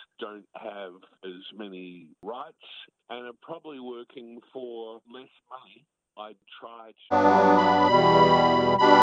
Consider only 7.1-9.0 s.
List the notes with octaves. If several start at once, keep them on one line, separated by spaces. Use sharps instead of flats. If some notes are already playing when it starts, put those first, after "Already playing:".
Already playing: G2 F#3 B3 D4
B5
E2 B2 G3
B2 G3 D4 B5